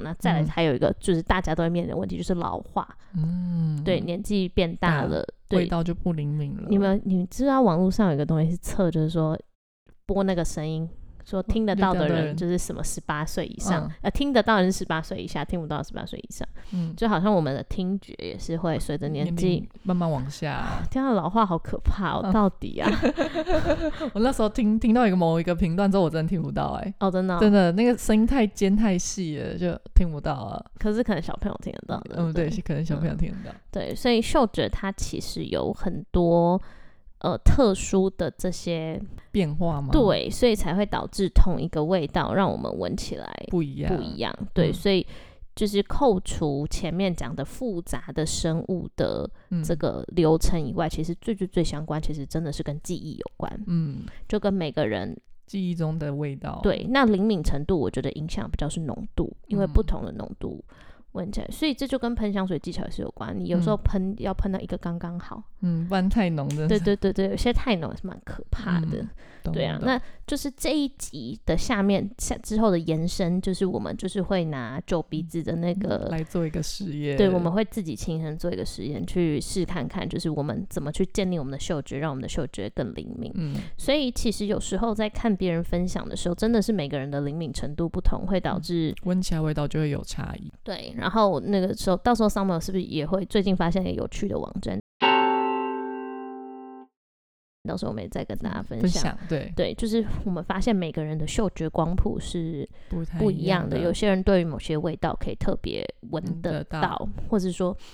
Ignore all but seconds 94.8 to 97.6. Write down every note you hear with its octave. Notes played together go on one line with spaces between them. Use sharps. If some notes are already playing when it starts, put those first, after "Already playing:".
C4 F#4 G4 A4 C#5 A#5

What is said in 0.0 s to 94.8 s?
那再来还有一个，就是大家都会面临的问题，就是老化，嗯，对，年纪变大了，味道就不灵敏了。你们，你知道网络上有一个东西是测，就是说播那个声音说听得到的人就是什么十八岁以上，呃，听得到人是十八岁以下，听不到十八岁以上。嗯，就好像我们的听觉也是会随着年纪慢慢往下。听到老话好可怕哦，到底啊？我那时候听听到一个某一个频段之后，我真的听不到哎。哦，真的，真的那个声音太尖太细了，就听不到啊。可是可能小朋友听得到的。嗯，对，可能小朋友听得到。对，所以嗅觉它其实有很多。呃，特殊的这些变化吗？对，所以才会导致同一个味道让我们闻起来不一样，不一样。对，所以就是扣除前面讲的复杂的生物的这个流程以外，其实最最最相关，其实真的是跟记忆有关。嗯，就跟每个人记忆中的味道。对，那灵敏程度，我觉得影响比较是浓度，因为不同的浓度。闻起来，所以这就跟喷香水技巧也是有关。你有时候喷要喷到一个刚刚好，嗯，不然太浓的。对对对对，有些太浓是蛮可怕的。对啊，那就是这一集的下面下之后的延伸，就是我们就是会拿皱鼻子的那个来做一个实验。对，我们会自己亲身做一个实验，去试看看，就是我们怎么去建立我们的嗅觉，让我们的嗅觉更灵敏。嗯，所以其实有时候在看别人分享的时候，真的是每个人的灵敏程度不同，会导致闻起来味道就会有差异。对，然后那个时候到时候 Summer 是不是也会最近发现一个有趣的网站？